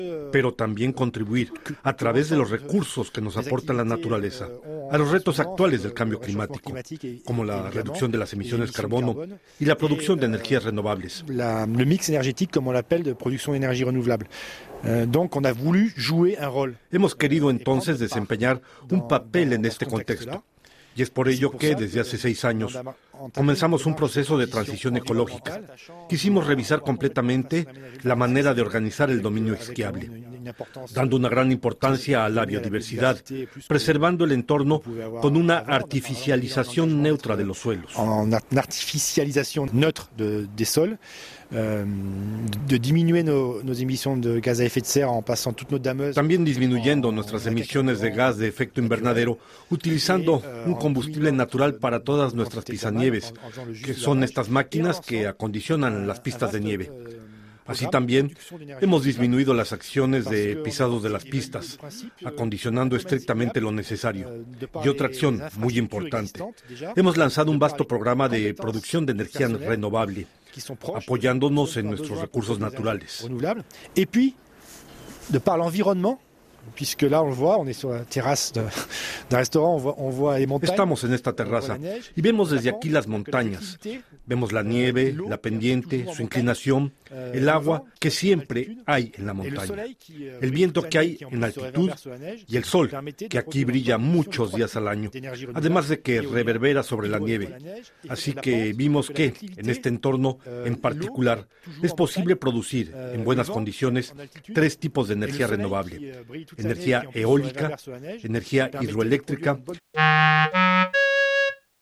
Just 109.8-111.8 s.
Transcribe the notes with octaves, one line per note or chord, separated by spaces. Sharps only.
D#3
F#3
C#5